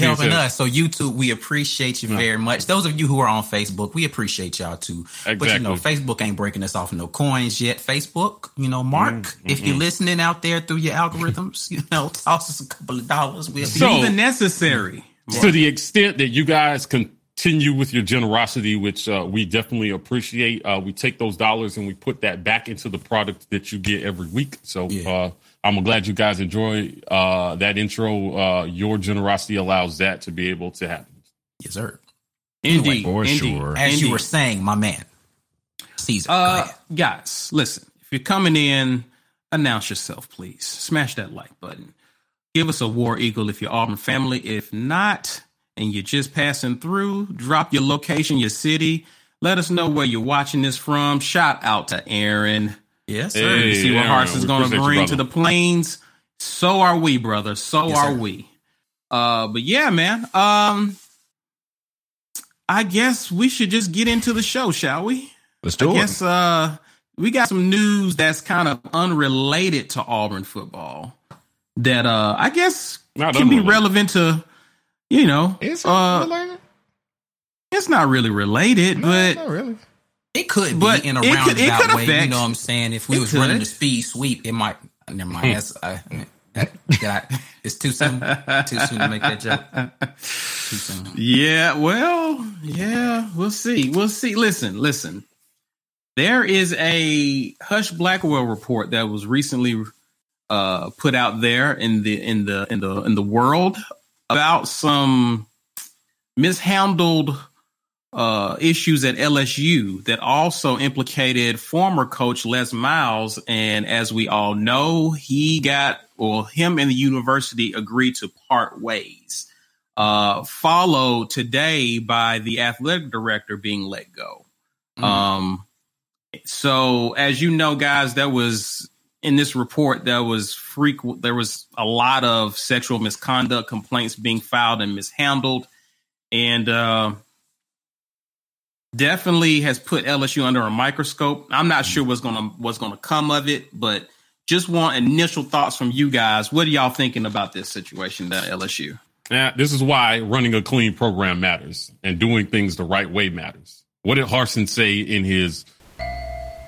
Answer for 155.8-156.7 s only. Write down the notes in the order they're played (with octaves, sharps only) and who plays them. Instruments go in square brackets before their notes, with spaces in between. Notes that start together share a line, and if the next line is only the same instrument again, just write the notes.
[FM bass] B1 [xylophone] E5 F5